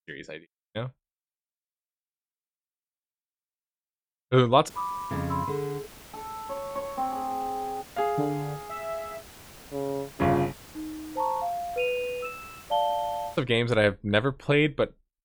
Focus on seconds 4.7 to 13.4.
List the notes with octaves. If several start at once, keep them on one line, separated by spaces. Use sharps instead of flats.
B5 D6 D#6
F2 G#2 C#3
B5 C6 E6
D3 G#4
A4
C#5
C#5
C4
G#4
G#4 F5
D3
E5
C#3
G1 C#3 F4
D#4
C5 A5 A#5 C#6
F5
B4 D#7 F7
E6 E7
D5 F5 A5 G7